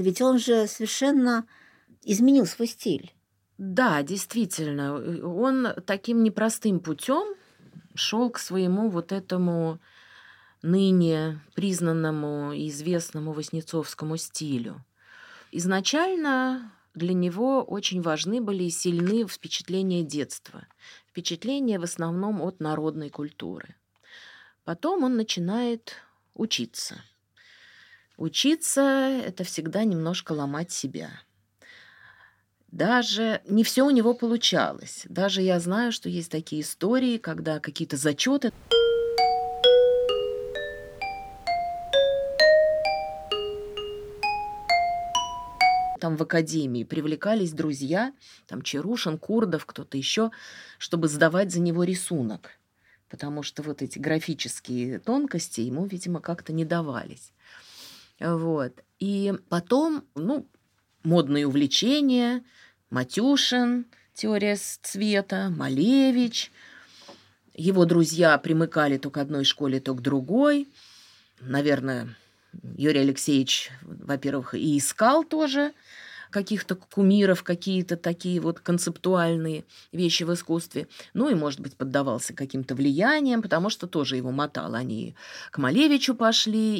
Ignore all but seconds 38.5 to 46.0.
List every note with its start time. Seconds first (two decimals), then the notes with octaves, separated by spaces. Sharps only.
38.71 A#4
39.18 F#5
39.64 B4
40.09 G#4
40.55 D5
41.02 G5
41.47 F5
41.93 C#5
42.40 D#5
42.85 G5
43.32 G#4
43.77 G#4
44.23 G#5
44.70 F5
45.15 B5
45.61 F#5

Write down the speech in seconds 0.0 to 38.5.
Ведь он же совершенно изменил свой стиль. Да, действительно, э, он таким непростым путем шел к своему вот этому ныне признанному и известному воснецовскому стилю. Изначально для него очень важны были и сильны впечатления детства. Впечатления в основном от народной культуры. Потом он начинает учиться. Учиться– это всегда немножко ломать себя. Даже не все у него получалось. Даже я знаю, что есть такие истории, когда какие-то зачеты